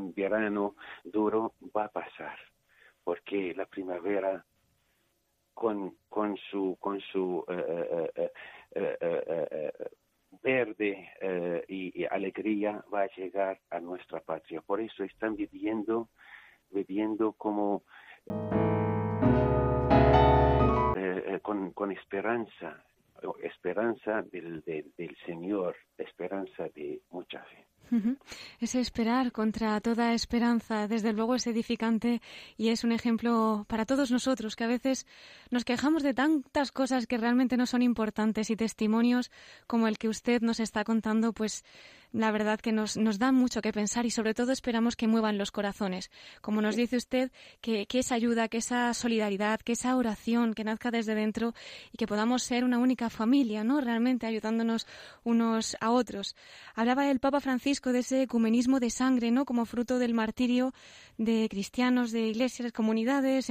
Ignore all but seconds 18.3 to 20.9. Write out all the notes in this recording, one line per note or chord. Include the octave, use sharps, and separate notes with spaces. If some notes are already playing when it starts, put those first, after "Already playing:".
Already playing: G#2 E3 A3 D#5
G#2 E3 A3
C#2 B2 G#3 B3
C#2 B2 G#3 B3 E5 G#5
F#5 A5
B2 A3 D#6
C#6
B5